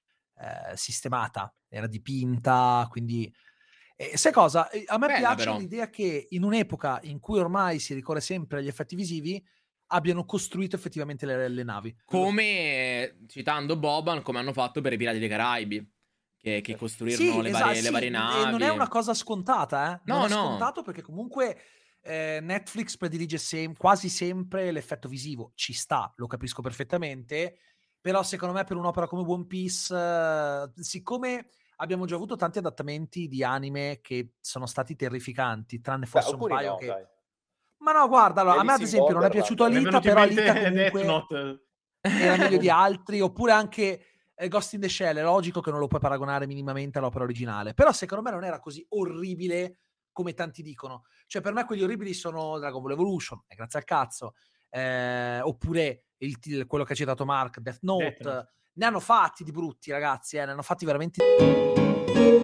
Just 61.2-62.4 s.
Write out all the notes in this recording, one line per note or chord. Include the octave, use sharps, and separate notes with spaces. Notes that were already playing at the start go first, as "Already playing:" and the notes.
Already playing: G#4 B4
D#2 D#3 G#3 C#4
D#2 D#3 G#3 C#4
B4
D#2 D#3 A#3 C#4 A#4 C#5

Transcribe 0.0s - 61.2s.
eh, sistemata, era dipinta, quindi... E sai cosa? Eh, A me Bella, piace però. l'idea che in un'epoca in cui ormai si ricorre sempre agli effetti visivi, abbiano costruito effettivamente le, le navi. Come, citando Boban, come hanno fatto per i Pirati dei Caraibi, che, che costruirono Sì, le, esatto, varie, le sì, varie e navi. non è una cosa scontata, eh? No, non è no. scontato perché comunque eh, Netflix predilige sem- quasi sempre l'effetto visivo. Ci sta, lo capisco perfettamente, però secondo me per un'opera come One Piece, eh, siccome abbiamo già avuto tanti adattamenti di anime che sono stati terrificanti, tranne Beh, forse un alcuni paio no, che... dai. Ma no, guarda, allora, a me ad esempio non è piaciuto Alita, però Alita comunque era meglio di altri, oppure anche eh, Ghost in the Shell, è logico che non lo puoi paragonare minimamente all'opera originale, però secondo me non era così orribile come tanti dicono. Cioè per me quelli orribili sono Dragon Ball Evolution, è grazie al cazzo, eh, oppure il, il- quello che ha citato Mark, Death Note, Death Note. Ne hanno fatti di brutti ragazzi, eh, ne hanno fatti veramente